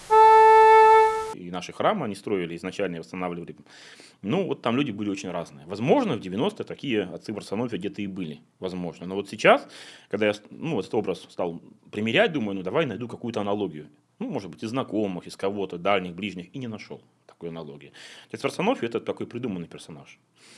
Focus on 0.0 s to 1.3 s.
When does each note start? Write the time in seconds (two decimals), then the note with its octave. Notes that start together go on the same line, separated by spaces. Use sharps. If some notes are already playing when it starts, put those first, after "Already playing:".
0.12 A4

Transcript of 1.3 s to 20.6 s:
И наши храмы они строили, изначально восстанавливали. Ну, вот там люди были очень разные. Возможно, в 90-е такие отцы Варсонофия где-то и были. Возможно. Но вот сейчас, когда я ну, этот образ стал примерять, думаю, ну давай найду какую-то аналогию. Ну, может быть, из знакомых, из кого-то, дальних, ближних, и не нашел такой аналогии. Отец Варсонофий– это такой придуманный персонаж.